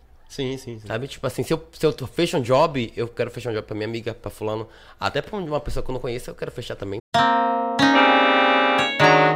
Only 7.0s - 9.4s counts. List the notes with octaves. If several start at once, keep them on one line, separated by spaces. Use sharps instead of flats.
A#3 C4
C#4 D#4
C#3 G3 C4
C#5
D#3 F#3 G#3 D4 A#5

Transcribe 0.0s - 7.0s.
Sim, sim, sim. Sabe? Tipo assim, se eu, se eu fecho um job, eu quero fechar um job pra minha amiga, pra fulano. Até pra uma pessoa que eu não conheço, eu quero fechar também.